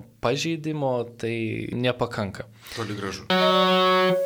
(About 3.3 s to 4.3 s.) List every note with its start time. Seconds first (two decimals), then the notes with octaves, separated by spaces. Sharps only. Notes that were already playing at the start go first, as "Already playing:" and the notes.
Already playing: F#3
3.41 D#5
3.53 D5
3.66 C#5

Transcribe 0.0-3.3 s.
pažeidimo tai nepakanka. Toli gražu.